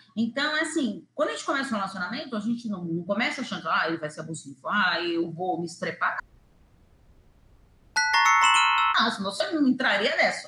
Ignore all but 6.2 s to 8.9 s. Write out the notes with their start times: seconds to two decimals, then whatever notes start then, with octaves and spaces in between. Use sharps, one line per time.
7.96 A5 F#6 B6
8.13 A#5 C#6 A6 A#6 C7
8.25 C#6 E6 C7 C#7
8.41 A#5 C6 E7 F#7
8.54 F6 D#7 E7 G7
8.78 E6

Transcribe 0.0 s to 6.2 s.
Então, assim, quando a gente começa um relacionamento, a gente não, não começa achando, ah, ele vai ser abusivo, ah, eu vou me estrepar.